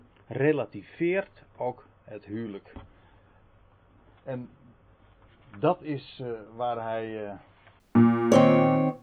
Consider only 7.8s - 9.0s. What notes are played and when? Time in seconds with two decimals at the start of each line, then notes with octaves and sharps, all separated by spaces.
7.95 A#2
8.32 D#3 C4 C#5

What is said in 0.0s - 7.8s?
relativeert ook het huwelijk. En dat is uh, waar hij uh,